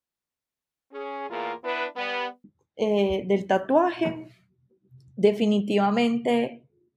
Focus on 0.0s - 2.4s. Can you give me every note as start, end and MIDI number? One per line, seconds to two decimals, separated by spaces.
0.93 1.27 61
0.93 1.27 68
1.30 1.52 40
1.30 1.52 45
1.30 1.52 58
1.30 1.52 65
1.30 1.52 68
1.30 1.52 70
1.64 1.85 59
1.64 1.85 62
1.64 1.85 64
1.64 1.85 71
1.96 2.25 55
1.96 2.25 59